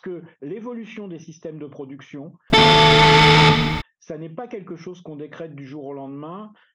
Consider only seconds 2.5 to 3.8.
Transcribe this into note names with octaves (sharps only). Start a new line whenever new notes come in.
D#2 A4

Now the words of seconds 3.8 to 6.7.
ça n'est pas quelque chose qu'on décrète du jour au lendemain,